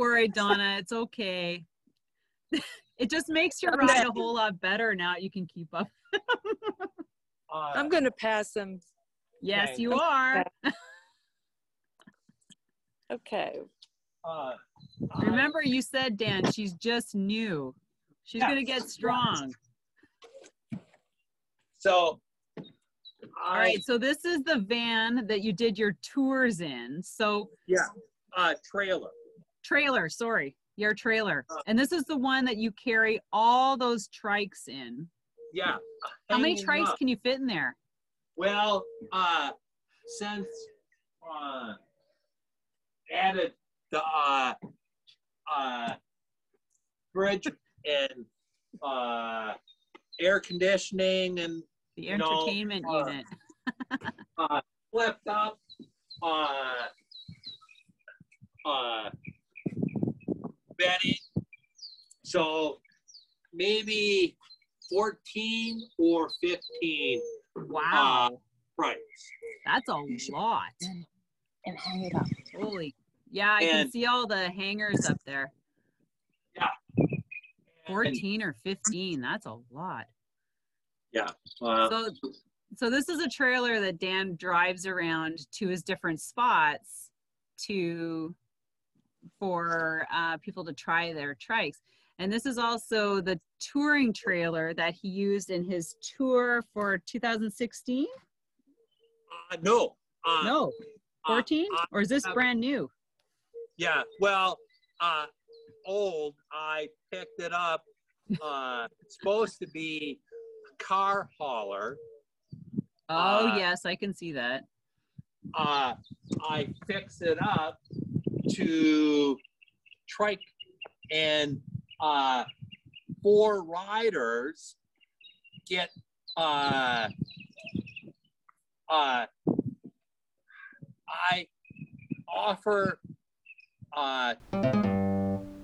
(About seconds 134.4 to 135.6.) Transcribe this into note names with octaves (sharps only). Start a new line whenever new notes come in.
G3
C3
G#3
G2